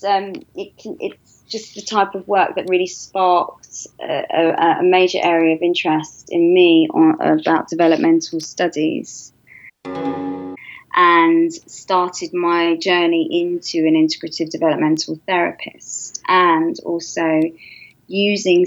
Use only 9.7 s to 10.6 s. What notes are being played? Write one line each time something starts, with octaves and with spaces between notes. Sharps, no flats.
F#2
E3
F#2